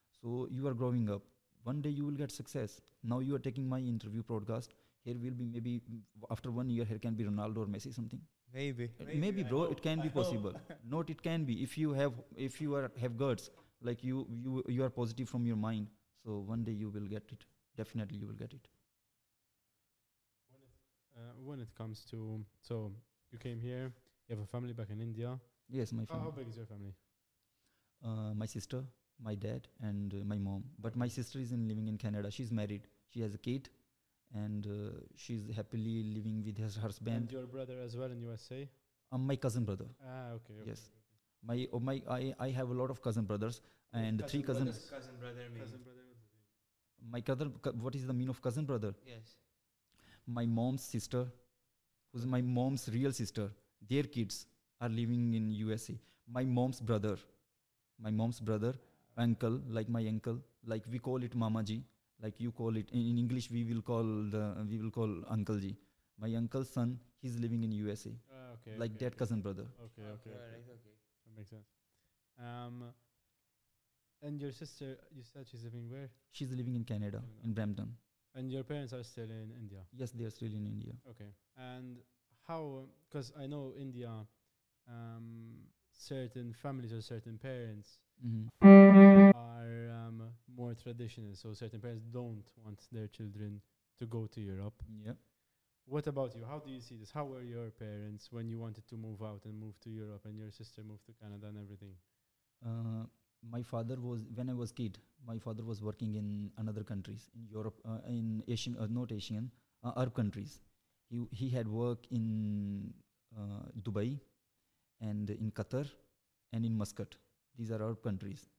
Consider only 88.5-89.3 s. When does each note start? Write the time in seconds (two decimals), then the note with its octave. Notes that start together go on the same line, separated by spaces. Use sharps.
88.63 G3
88.93 G3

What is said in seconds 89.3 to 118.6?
are um, more traditional. So certain parents don't want their children to go to Europe. Yeah. What about you? How do you see this? How were your parents when you wanted to move out and move to Europe, and your sister moved to Canada and everything? Uh, my father was when I was kid. My father was working in another countries in Europe, uh, in Asian, uh, not Asian, uh, Arab countries. He he had work in uh, Dubai, and in Qatar, and in Muscat. These are our countries.